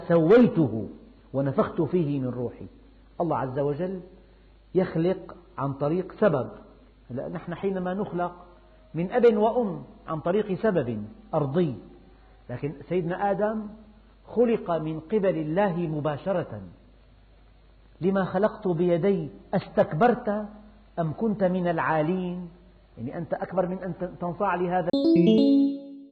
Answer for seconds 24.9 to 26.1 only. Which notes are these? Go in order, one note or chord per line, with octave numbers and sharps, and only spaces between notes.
C#4
E4
F3
A3
C#4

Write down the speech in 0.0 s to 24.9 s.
سويته ونفخت فيه من روحي الله عز وجل يخلق عن طريق سبب. نحن حينما نخلق من أب وأم عن طريق سبب أرضي. لكن سيدنا آدم خلق من قبل الله مباشرة. لما خلقت بيدي أستكبرت أم كنت من العالين؟ يعني أنت أكبر من أن تنصاع لهذا